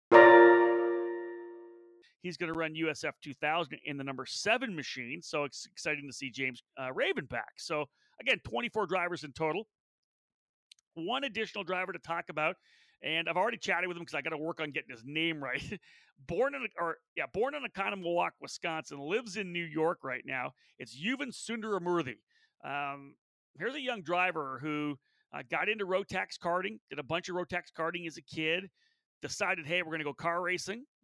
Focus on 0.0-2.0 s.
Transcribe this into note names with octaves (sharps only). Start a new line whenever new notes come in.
F4 A#4 C#5 D5 A#5